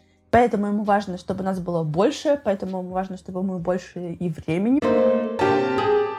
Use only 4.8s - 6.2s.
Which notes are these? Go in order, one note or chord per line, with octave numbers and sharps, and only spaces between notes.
A3 A#3 D#4 C5
C3 A#3 C#4 G4 A5
G#4